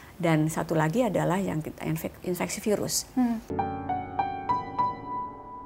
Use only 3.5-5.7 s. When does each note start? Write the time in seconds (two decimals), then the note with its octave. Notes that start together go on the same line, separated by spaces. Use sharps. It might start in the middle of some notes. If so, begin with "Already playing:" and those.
Already playing: F#2 D3 A3
3.59 G5
3.89 F#5
4.19 G5
4.49 B5
4.79 B5